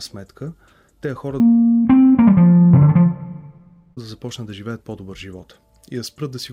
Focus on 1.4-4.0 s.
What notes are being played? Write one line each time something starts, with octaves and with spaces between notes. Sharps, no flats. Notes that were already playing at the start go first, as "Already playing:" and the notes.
Already playing: A#3
C4
A#3
G3
F3
C3
D3
D#3
F3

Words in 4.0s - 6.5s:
да започнат да живеят по-добър живот и да спрат да си